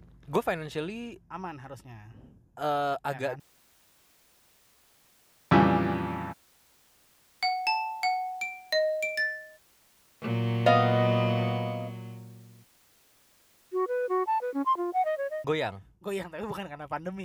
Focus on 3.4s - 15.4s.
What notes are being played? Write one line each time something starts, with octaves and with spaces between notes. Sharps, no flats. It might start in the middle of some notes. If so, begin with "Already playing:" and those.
F2 A#2 C#3 E3 G3
F#5
A5
F#5
D7
D#5
D7
A6
A#2 F#3
B3 D#5 F5
F#4
B4
F#4
A5
B4
C#4
C6
F4
F#5
D#5
C#5
D#5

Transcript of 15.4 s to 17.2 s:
goyang Goyang tapi bukan karena pandemi.